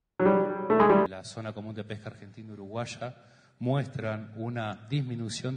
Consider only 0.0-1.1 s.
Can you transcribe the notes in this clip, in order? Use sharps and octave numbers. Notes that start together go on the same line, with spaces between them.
F#3
G3
A3
G#3
G3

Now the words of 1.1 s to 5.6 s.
la zona común de pesca argentina-uruguaya muestran una disminución